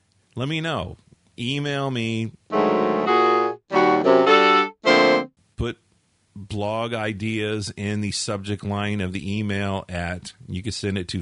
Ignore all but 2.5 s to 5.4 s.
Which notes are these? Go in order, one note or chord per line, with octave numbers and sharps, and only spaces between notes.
D2 G#2 D#3 F#3 G#3 A3
A#2 F#4 G#4
D#2 G3 F#4
F#2 C3
G3 D4 F#4 A4
D3 F3 A3 A#3 C4 C5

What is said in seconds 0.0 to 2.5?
let me know. Email me,